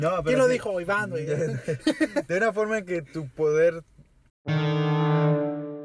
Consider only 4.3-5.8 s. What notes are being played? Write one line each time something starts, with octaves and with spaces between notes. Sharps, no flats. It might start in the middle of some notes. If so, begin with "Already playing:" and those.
D3 D#3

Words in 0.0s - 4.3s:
No, pero ¿Quién lo dijo? Iván, güey. De una forma en que tu poder.